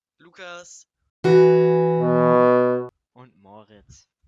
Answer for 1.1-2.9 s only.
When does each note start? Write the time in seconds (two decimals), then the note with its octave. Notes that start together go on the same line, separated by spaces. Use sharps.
1.24 E3 F#4 B4
1.99 B2